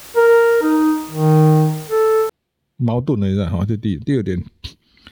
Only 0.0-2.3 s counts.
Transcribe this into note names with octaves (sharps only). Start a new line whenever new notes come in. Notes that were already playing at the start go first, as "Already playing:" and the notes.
A#4
D#4
D#3
A4